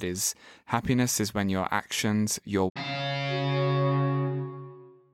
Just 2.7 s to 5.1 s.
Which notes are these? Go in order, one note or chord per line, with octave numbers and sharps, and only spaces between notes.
C#3 F5
F#4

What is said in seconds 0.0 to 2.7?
is, happiness is when your actions, your